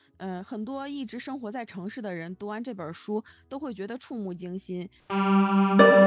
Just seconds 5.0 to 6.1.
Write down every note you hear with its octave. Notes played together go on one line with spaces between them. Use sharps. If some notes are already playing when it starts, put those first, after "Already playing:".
G3
G3 D5